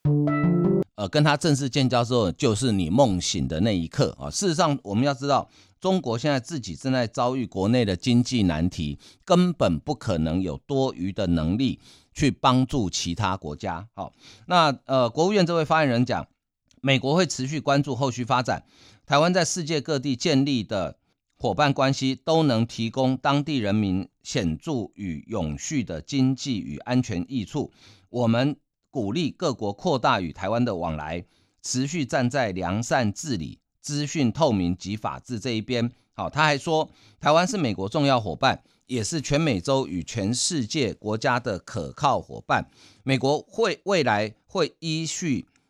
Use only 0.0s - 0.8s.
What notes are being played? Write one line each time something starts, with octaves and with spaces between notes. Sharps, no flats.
D3
E5
F3
G3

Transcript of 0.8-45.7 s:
呃，跟他正式建交之后，就是你梦醒的那一刻啊！事实上，我们要知道，中国现在自己正在遭遇国内的经济难题，根本不可能有多余的能力去帮助其他国家。好，那呃，国务院这位发言人讲，美国会持续关注后续发展，台湾在世界各地建立的伙伴关系，都能提供当地人民显著与永续的经济与安全益处。我们。鼓励各国扩大与台湾的往来，持续站在良善治理、资讯透明及法治这一边。好，他还说，台湾是美国重要伙伴，也是全美洲与全世界国家的可靠伙伴。美国会未来会依序